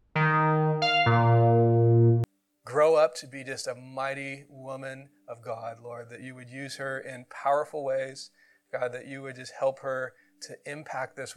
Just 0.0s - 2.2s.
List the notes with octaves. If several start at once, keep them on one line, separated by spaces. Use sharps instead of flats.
D#3
F5
A#2